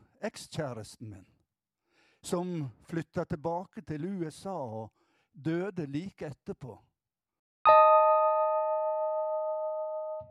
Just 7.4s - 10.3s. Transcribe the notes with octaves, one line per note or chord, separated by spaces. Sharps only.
D#5 A5 D#6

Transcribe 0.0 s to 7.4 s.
ekskjæresten min, som flytta tilbake til USA og døde like etterpå,